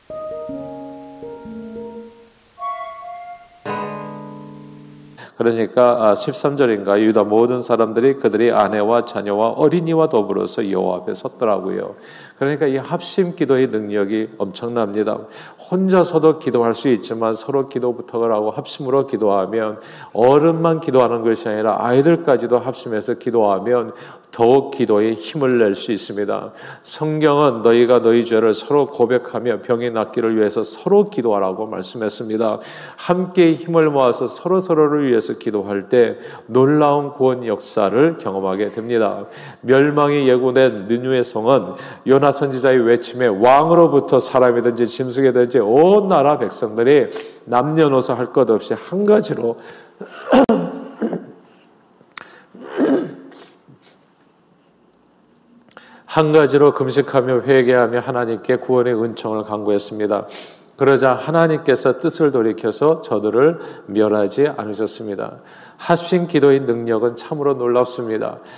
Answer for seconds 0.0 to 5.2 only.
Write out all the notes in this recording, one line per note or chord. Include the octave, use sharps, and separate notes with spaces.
D#5
A#4
C#4
A#4
A3
A#4
E5 F5 C#6
F5
D3 G#3 B3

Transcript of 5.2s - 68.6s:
그러니까 13절인가 아, 유다 모든 사람들이 그들이 아내와 자녀와 어린이와 더불어서 여호와 앞에 섰더라고요. 그러니까 이 합심 기도의 능력이 엄청납니다. 혼자서도 기도할 수 있지만 서로 기도 부탁을 하고 합심으로 기도하면 어른만 기도하는 것이 아니라 아이들까지도 합심해서 기도하면 더욱 기도에 힘을 낼 수 있습니다. 성경은 너희가 너희 죄를 서로 고백하며 병이 낫기를 위해서 서로 기도하라고 말씀했습니다. 함께 힘을 모아서 서로 서로를 위해서 기도할 때 놀라운 구원 역사를 경험하게 됩니다. 멸망이 예고된 느누의 성은 요나 선지자의 외침에 왕으로부터 사람이든지 짐승이든지 온 나라 백성들이 남녀노소 할 것 없이 한 가지로 한 가지로 금식하며 회개하며 하나님께 구원의 은총을 간구했습니다. 그러자 하나님께서 뜻을 돌이켜서 저들을 멸하지 않으셨습니다. 합심 기도의 능력은 참으로 놀랍습니다.